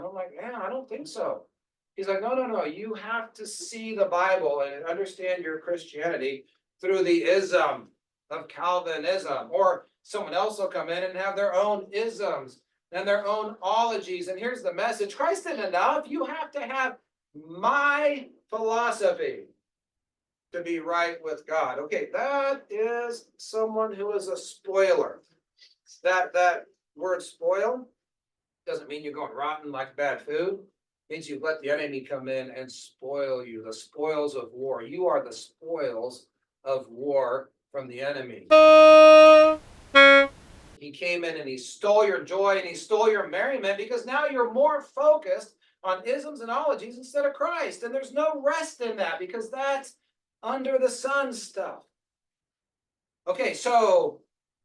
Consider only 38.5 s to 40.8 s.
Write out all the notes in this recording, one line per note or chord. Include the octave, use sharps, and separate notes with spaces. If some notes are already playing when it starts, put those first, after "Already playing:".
D#4
C#4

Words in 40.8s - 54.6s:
He came in and he stole your joy and he stole your merriment because now you're more focused on isms and ologies instead of Christ. And there's no rest in that because that's under the sun stuff. Okay, so